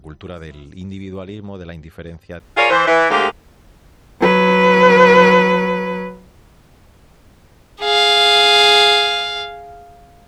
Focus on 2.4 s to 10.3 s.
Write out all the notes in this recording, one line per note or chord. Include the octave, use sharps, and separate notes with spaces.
F4 G#4 A#4 C#5 D5 F5
E3 C5
E3
D2 G#3 A#3 G4
F#3 B4
G#4 F5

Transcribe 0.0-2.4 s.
cultura del individualismo, de la indiferencia,